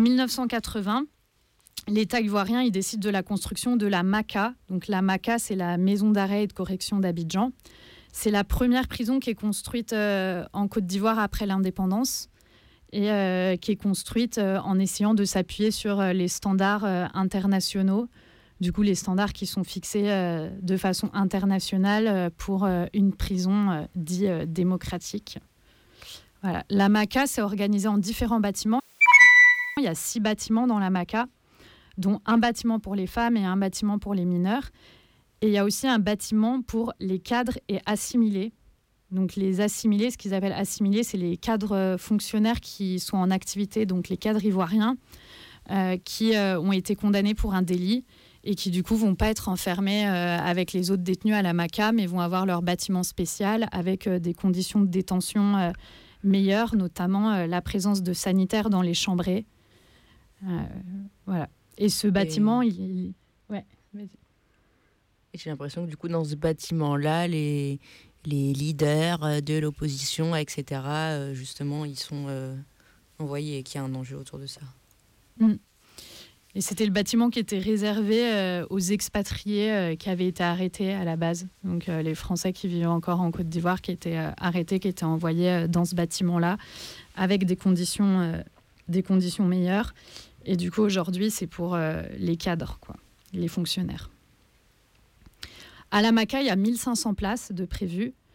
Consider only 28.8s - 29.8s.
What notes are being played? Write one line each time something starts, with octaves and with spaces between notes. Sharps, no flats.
D7
B5
C#7
B6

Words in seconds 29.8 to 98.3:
Il y a six bâtiments dans la MACA dont un bâtiment pour les femmes et un bâtiment pour les mineurs. Et il y a aussi un bâtiment pour les cadres et assimilés. Donc les assimilés, ce qu'ils appellent assimilés, c'est les cadres fonctionnaires qui sont en activité, donc les cadres ivoiriens, euh, qui euh, ont été condamnés pour un délit et qui du coup vont pas être enfermés euh, avec les autres détenus à la MACA, mais vont avoir leur bâtiment spécial avec des conditions de détention meilleures, notamment la présence de sanitaires dans les chambrées. voilà. Et ce bâtiment, il, Ouais, J'ai l'impression que du coup, dans ce bâtiment-là, les, les leaders euh, de l'opposition, etc., euh, justement, ils sont euh, envoyés et qu'il y a un enjeu autour de ça. Mm. Et c'était le bâtiment qui était réservé aux expatriés qui avaient été arrêtés à la base. Donc les Français qui vivaient encore en Côte d'Ivoire, qui étaient arrêtés, qui étaient envoyés dans ce bâtiment-là, avec des conditions, des conditions meilleures. Et du coup, aujourd'hui, c'est pour les cadres, quoi, les fonctionnaires. À la Maca, il y a 1500 places de prévues,